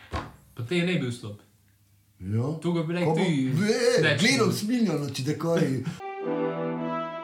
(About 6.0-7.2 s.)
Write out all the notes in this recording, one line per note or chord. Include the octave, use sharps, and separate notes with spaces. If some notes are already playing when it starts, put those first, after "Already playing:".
Already playing: G4
E3 B3 D4
E4